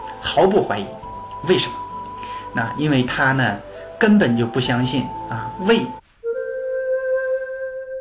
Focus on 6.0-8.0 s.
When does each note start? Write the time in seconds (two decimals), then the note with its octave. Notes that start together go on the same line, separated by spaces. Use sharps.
6.23 A#4
6.34 C5